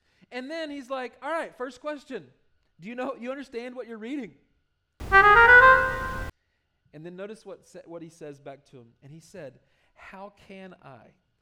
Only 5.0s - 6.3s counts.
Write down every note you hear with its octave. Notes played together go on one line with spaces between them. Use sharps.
G4
G#4
A#4
B4
C5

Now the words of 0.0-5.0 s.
And then he's like, all right, first question. Do you know, you understand what you're reading?